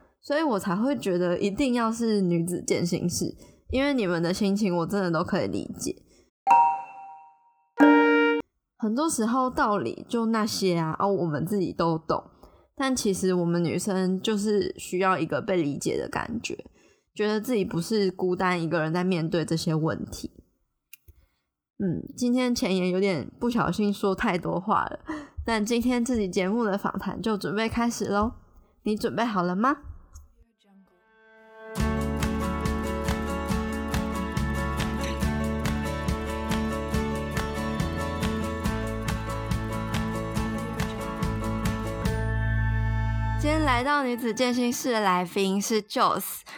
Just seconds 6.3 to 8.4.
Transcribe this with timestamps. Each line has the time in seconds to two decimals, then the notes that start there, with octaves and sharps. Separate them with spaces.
6.47 G5 A#5
7.80 D4 A#4 D5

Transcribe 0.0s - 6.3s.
所以我才会觉得一定要是女子见心事，因为你们的心情我真的都可以理解。